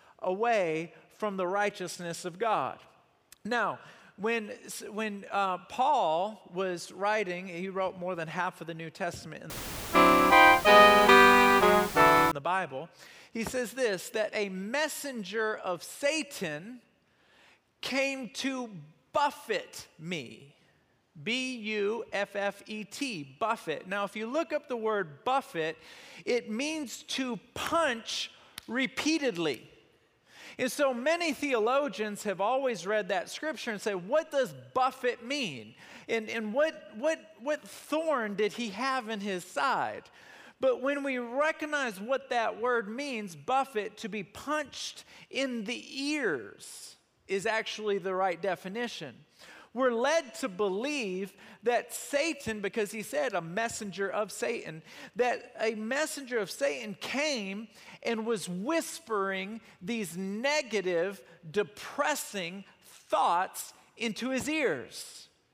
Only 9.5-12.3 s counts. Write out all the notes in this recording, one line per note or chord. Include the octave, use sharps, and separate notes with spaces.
F#3 C4 D4 E4
D#4 F4 C5 G5 B5
G3 G#3 B3 D#5
G3 B3 G4
F#3 G#3
D3 E3 E4 F#4 A4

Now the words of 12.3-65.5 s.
the Bible. He says this that a messenger of Satan came to buffet me. B U F F E T, buffet. Now, if you look up the word buffet, it means to punch repeatedly. And so many theologians have always read that scripture and say, what does buffet mean? And, and what, what, what thorn did he have in his side? But when we recognize what that word means, buffet, to be punched in the ears, is actually the right definition we're led to believe that Satan, because he said a messenger of Satan, that a messenger of Satan came and was whispering these negative, depressing thoughts into his ears.